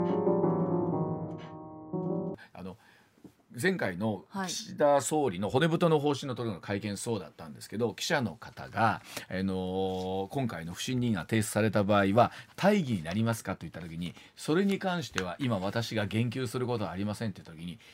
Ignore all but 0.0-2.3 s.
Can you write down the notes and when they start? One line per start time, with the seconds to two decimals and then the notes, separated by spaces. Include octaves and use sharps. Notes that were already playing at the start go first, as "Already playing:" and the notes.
Already playing: F3 G3
0.09 F#3 G#3
0.26 F3 G3
0.43 E3 F#3
0.60 F#3
0.71 F3
0.82 E3
0.92 D#3 F3
1.93 E3 F#3
2.06 F#3
2.10 F3 G3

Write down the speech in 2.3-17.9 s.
あの前回の岸田総理の骨太の方針の取りの会見そうだったんですけど記者の方が、あのー、今回の不信任が提出された場合は大義になりますかと言った時にそれに関しては今私が言及することはありませんって時に